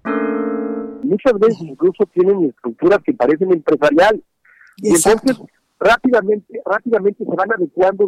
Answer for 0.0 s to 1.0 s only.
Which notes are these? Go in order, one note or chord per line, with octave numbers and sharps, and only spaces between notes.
A3 A#3 C#4 D4 A4 A#4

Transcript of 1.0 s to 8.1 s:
Muchas veces incluso tienen estructuras que parecen empresariales. Y entonces rápidamente, rápidamente se van adecuando